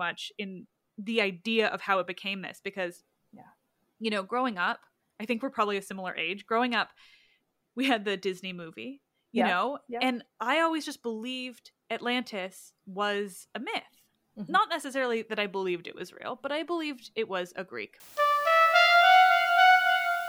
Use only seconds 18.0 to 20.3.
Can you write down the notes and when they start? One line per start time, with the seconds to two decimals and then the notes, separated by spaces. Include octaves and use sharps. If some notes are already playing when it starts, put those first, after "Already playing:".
18.18 D5
18.46 E5
18.74 F5
19.03 F#5
19.30 F5
19.58 F#5
19.86 F5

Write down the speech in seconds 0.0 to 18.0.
much in the idea of how it became this because yeah. you know growing up i think we're probably a similar age growing up we had the disney movie you Yeah. know? Yeah. And I always just believed Atlantis was a myth. Mm-hmm. Not necessarily that I believed it was real, but I believed it was a Greek